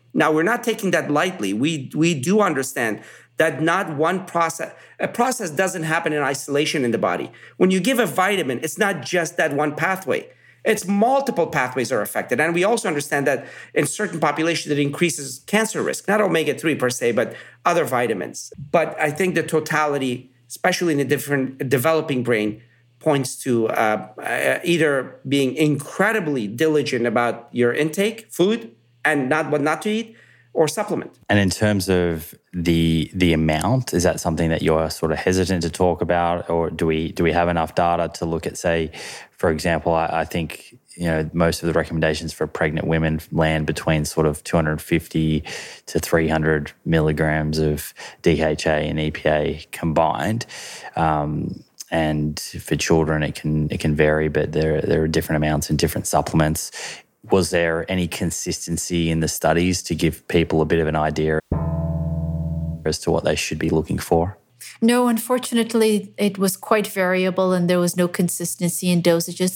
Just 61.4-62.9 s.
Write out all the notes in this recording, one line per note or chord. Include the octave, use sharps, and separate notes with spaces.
E2 D3